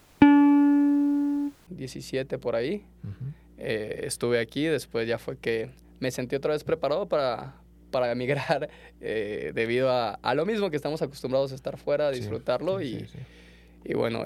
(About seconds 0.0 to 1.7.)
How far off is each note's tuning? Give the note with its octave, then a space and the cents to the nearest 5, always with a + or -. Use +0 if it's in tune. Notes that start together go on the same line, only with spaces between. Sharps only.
D4 -40